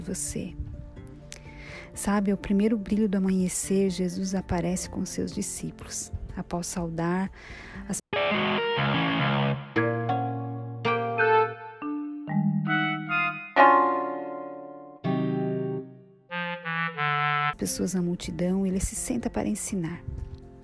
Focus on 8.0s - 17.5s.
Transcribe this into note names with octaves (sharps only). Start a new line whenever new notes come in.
G#4 D5
G#3 F#4
A#4
C#2
E3 C#4
C#2
A#2 E4 G#6
C#4 F#5
A#3 G4 G5
A4 F#6 G6 D#7
D4
D#3 G3 G#3
D#4 E5 F#5
F4 F5 D#6
D3 F#3 C#4 F4
C3 D#3 F#3 D#4 G4
F3
E3
D3